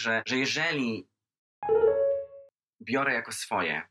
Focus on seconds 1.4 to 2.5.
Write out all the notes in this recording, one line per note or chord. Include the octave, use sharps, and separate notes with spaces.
G#5
A4
A#4
A4
C#5